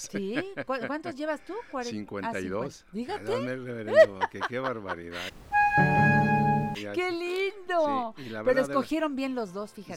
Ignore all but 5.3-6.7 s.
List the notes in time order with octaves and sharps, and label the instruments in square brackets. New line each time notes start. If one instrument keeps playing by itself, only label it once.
[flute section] G#5
[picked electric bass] D3 F#3
A2 D3 G#3